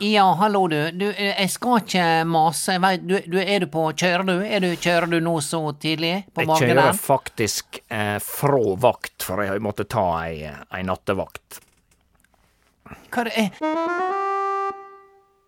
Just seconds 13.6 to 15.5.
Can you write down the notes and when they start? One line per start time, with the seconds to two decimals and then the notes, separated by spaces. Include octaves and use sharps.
13.62 D#4
13.74 E4
13.87 F4
13.98 F#4
14.10 G4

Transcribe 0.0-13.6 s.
Ja, hallo, du. du. eh, Jeg skal ikke mase. Vet, du, du, er du på Kjører du? Er du, kjører du nå så tidlig på Jeg kjører faktisk eh, fra vakt, for jeg måtte ta ei, ei nattevakt. Er?